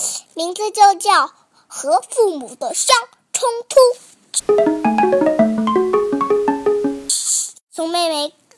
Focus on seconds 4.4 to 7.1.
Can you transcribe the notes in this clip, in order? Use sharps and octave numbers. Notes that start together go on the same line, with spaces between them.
G#4
E5
D#4
A3 G#5
F#4 G#5
C#5
D#4
D#5
A3 E5
A3
C6
F#4
G#4 C#6
C#4
C#6
G#4
C#4 A5
G#4
C#4